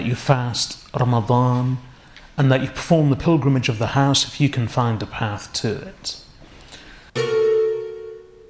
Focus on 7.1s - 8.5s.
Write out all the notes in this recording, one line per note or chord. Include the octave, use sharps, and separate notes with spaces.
F#4 A4 A#4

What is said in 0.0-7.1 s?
you fast Ramadan and that you perform the pilgrimage of the house if you can find a path to it.